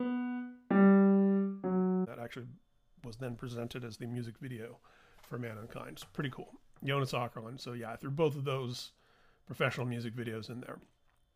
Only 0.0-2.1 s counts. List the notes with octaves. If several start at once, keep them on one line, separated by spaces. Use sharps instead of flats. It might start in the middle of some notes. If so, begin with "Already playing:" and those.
Already playing: B3
G3
F#3